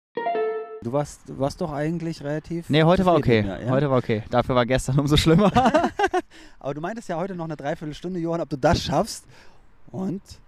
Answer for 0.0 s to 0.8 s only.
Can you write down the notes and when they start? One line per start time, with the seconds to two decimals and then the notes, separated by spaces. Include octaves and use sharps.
0.17 A#4
0.26 F5
0.35 A4